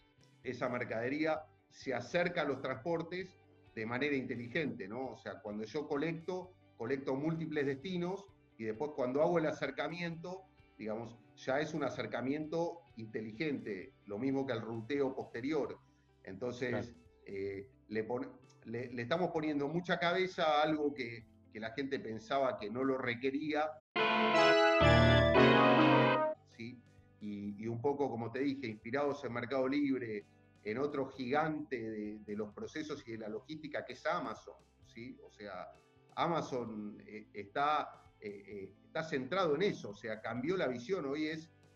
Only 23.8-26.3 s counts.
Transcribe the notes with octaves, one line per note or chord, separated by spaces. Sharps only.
A3 F4 B4
E4 G#4 E6 F#6
D#2 A#2 D4 D5 G#6 A6
C3 A#3 C#4 F#4 G#4 B4 C5 D#5
D#4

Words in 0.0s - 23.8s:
esa mercadería se acerca a los transportes de manera inteligente, ¿no? O sea, cuando yo colecto, colecto múltiples destinos y después cuando hago el acercamiento, digamos, ya es un acercamiento inteligente, lo mismo que el ruteo posterior. Entonces, eh, le, le, estamos poniendo mucha cabeza a algo que, la gente pensaba que no lo requería,